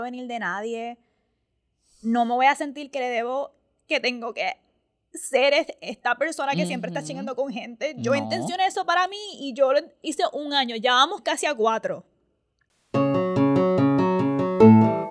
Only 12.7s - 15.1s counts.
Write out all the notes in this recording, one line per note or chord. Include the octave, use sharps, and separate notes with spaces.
C#3 C#5
F#3
C#3
F#3
C#3
F#3
C#3
F#3
A2 A4
E3 G3